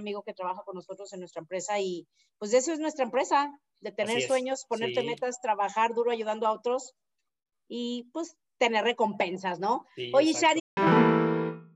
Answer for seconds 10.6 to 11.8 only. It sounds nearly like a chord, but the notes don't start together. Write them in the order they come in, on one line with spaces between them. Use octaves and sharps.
G3 E4 E3 A3 A#3